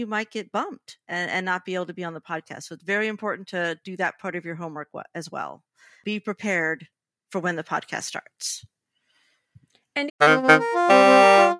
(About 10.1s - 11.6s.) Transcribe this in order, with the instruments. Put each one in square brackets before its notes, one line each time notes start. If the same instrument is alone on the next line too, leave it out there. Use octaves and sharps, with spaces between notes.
[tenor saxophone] D3
[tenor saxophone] D#3 [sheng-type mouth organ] C4
[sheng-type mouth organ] C4
[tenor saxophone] D#3
[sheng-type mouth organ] A#4
F4
[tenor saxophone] G3 [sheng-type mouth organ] C4
[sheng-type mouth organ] C4
A#4
F4